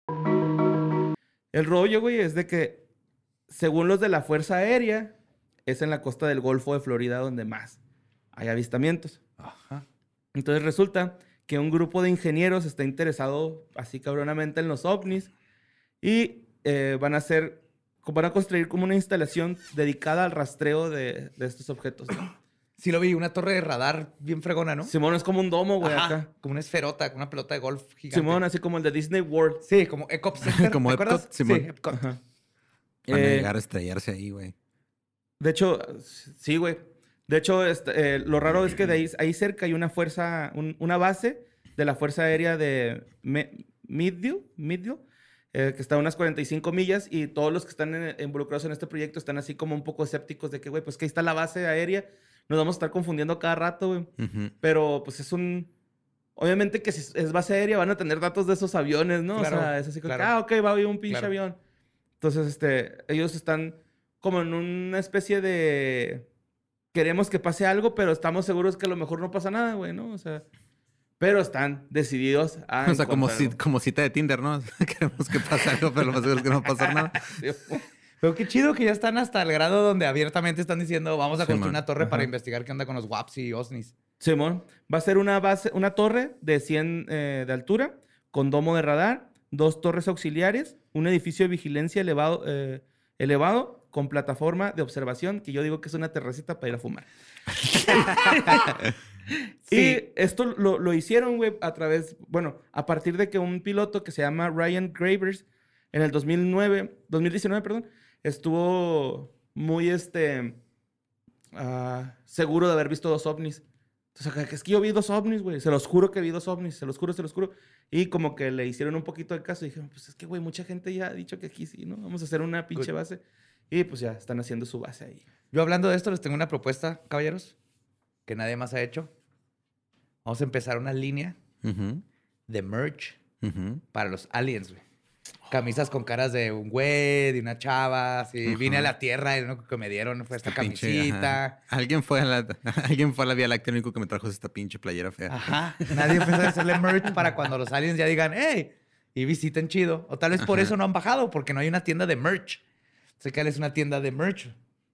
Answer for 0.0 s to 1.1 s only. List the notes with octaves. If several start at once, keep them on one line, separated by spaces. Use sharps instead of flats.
D#3
G#3 D#4 F#4
D#3
G#3 D#4 F#4
D#3
G#3 D#4 F#4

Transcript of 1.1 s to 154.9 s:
El rollo, güey, es de que, según los de la Fuerza Aérea, es en la costa del Golfo de Florida donde más hay avistamientos. Ajá. Entonces resulta que un grupo de ingenieros está interesado así cabronamente en los ovnis y eh, van a hacer, van a construir como una instalación dedicada al rastreo de, de estos objetos. ¿no? Sí lo vi, una torre de radar bien fregona, ¿no? Simón es como un domo, güey, Ajá, acá. Como una esferota, una pelota de golf gigante. Simón, así como el de Disney World. Sí, como Epcot Center, Como ¿te acuerdas? Epcot, Simón. Sí, Epcot. Ajá. Van a Eh, llegar a estrellarse ahí, güey. De hecho, sí, güey. De hecho, este, eh, lo raro es que de ahí, ahí cerca hay una fuerza, un- una base de la Fuerza Aérea de Me- Midville, Midville, eh, que está a unas 45 millas y todos los que están en- involucrados en este proyecto están así como un poco escépticos de que, güey, pues que ahí está la base aérea, nos vamos a estar confundiendo cada rato, güey. Pero pues es un... Obviamente que si es base aérea van a tener datos de esos aviones, ¿no? Claro, o sea, es así como, que, claro. ah, ok, va a haber un pinche Claro. avión. Entonces, este, ellos están como en una especie de... Queremos que pase algo, pero estamos seguros que a lo mejor no pasa nada, güey, ¿no? O sea, pero están decididos a... o sea, como, cita de Tinder, ¿no? Queremos que pase algo, pero lo más seguro es que no va a pasar nada. Pero qué chido que ya están hasta el grado donde abiertamente están diciendo vamos a construir una torre para investigar qué onda con los WAPs y OSNIs. Simón, va a ser una base, una torre de 100 eh, de altura, con domo de radar, dos torres auxiliares, un edificio de vigilancia elevado, eh, elevado con plataforma de observación, que yo digo que es una terracita para ir a fumar. Y esto lo, lo hicieron, güey, a través, bueno, a partir de que un piloto que se llama Ryan Gravers, en el 2009, 2019, perdón, estuvo muy, este, ah, seguro de haber visto dos ovnis. Entonces, es que yo vi dos ovnis, güey. Se los juro que vi dos ovnis, se los juro, se los juro. Y como que le hicieron un poquito de caso y dijeron, pues es que, güey, mucha gente ya ha dicho que aquí sí, ¿no? Vamos a hacer una pinche Good. Y pues ya están haciendo su base ahí. Yo hablando de esto les tengo una propuesta, caballeros, que nadie más ha hecho. Vamos a empezar una línea de merch ujú. para los aliens, güey. Camisas con caras de un güey, de una chava, así. Vine a la Tierra y lo único que me dieron fue esta Pinche, camisita. Alguien fue a la, alguien fue a la Vía Láctea, lo único que me trajo es esta pinche playera fea. Ajá. Nadie empezó a hacerle merch para cuando los aliens ya digan, hey, y visiten chido. O tal vez por eso no han bajado, porque no hay una tienda de merch. Sé que es una tienda de merch.